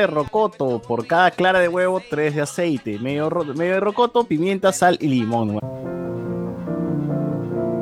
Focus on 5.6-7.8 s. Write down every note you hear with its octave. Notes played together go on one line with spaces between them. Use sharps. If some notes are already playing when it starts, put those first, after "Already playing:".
C3
F3 C4 F4
A#2
F3 A#3
F2
E3 A#3 D4
D3
F3 A3 C4 F4
A#2
F3 A#3 E4